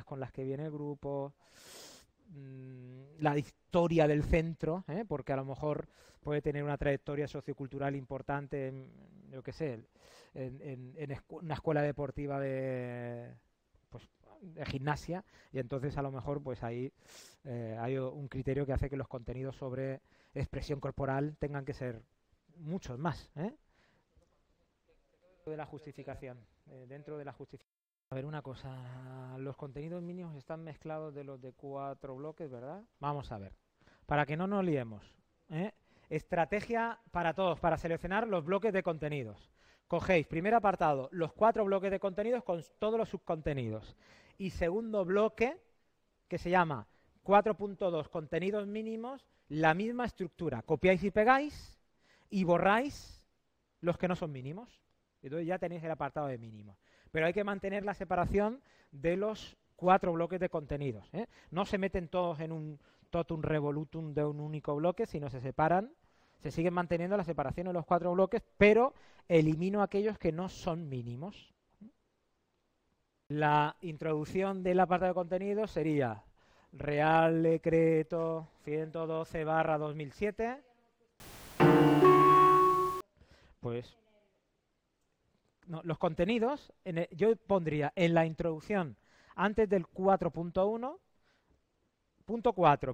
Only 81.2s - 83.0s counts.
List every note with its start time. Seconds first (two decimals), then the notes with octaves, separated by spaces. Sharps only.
81.60 D3 D#3 F3
82.02 F#4 C#6